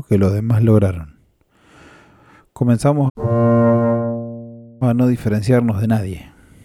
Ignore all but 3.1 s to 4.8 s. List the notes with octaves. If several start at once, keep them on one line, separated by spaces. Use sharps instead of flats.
A#2